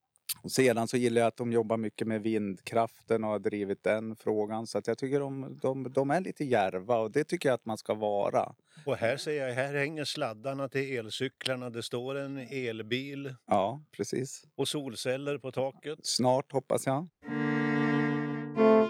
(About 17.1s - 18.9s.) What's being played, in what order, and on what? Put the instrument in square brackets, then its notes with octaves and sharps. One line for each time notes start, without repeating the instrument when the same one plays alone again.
[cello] D3 A#3
[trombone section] C3 A3 [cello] F4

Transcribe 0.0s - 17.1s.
och sedan så gillar jag att de jobbar mycket med vindkraften och har drivit den frågan. Så att jag tycker de, de, de är lite järva och det tycker jag att man ska vara. Och här ser jag, här hänger sladdarna till elcyklarna. Det står en elbil Ja, precis. och solceller på taket. Snart hoppas jag.